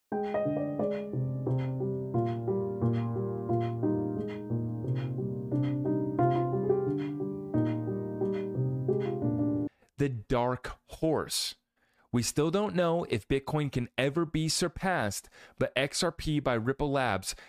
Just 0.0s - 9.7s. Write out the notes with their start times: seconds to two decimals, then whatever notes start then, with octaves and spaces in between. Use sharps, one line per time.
0.12 G#3 G5
0.34 D#5
0.45 D3
0.57 D5
0.79 G#3 D5
1.13 C3
1.46 C3
1.80 G3
2.14 A#2 F4
2.48 G3
2.82 A#2
3.16 G3
3.49 A#2 F4
3.83 G3 D#4
4.16 G#3
4.50 A#2
4.84 C3
5.18 G3
5.52 C3 D4
5.85 G3 D#4
6.19 C3 F4
6.35 F4
6.53 G3
6.63 G#4
6.69 G4
6.86 D3
7.20 G3
7.54 A#2 D#4
7.87 G3
8.21 G3
8.55 C3
8.88 G#3 G4
9.05 F4
9.22 A#2 D4
9.39 D4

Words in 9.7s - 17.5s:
the dark horse. We still don't know if Bitcoin can ever be surpassed, but XRP by Ripple Labs